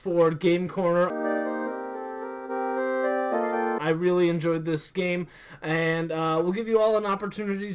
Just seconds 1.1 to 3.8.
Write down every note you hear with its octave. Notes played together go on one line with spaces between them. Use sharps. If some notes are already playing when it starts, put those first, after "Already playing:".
Already playing: A#3 D#4 G4
D5
C5
C4 G4 A#4
A4
A#4
C4 G4 A#4
C5
D5
A#3 F4 A4 D#5
F5
G5